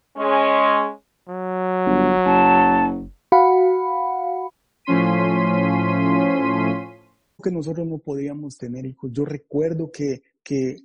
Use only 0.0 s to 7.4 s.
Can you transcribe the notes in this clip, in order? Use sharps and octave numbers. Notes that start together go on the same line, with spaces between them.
G#3 C#4
F#3
G1
F#1 A5
F#4 F5 F#5 B5
A2 F3 C#4 C6 B6 D#7